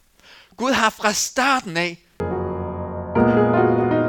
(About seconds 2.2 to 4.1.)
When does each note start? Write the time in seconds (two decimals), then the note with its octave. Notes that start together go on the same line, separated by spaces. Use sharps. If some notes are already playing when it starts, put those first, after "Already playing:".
Already playing: F#1 F2 G#4 A#4
2.31 F#4
3.15 A#2 G#3 B3 A#4
3.37 G#4
3.53 F4
3.57 F#4
3.79 F#4
3.91 D#4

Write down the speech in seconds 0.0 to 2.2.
Gud har fra starten af